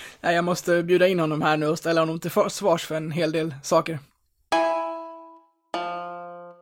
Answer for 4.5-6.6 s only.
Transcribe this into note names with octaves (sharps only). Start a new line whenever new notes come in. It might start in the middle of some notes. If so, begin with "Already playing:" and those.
E4 G#5
F3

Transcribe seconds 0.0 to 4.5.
Nej, jag måste bjuda in honom här nu och ställa honom till svars för en hel del saker.